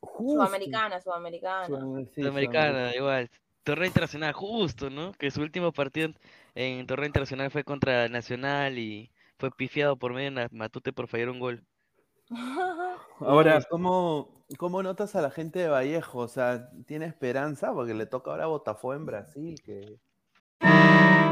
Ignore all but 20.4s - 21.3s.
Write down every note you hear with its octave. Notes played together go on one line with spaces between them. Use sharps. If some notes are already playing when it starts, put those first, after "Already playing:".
D#3 F#3 G3 E4 A#5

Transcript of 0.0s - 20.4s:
Sudamericana, sudamericana. Sí, Sudamericana, igual. Torneo internacional, justo, ¿no? Que su último partido en, torneo internacional fue contra Nacional y fue pifiado por medio de una- Matute por fallar un gol. Ahora, ¿cómo, ¿cómo notas a la gente de Vallejo? O sea, ¿tiene esperanza? Porque le toca ahora a Botafogo en Brasil, que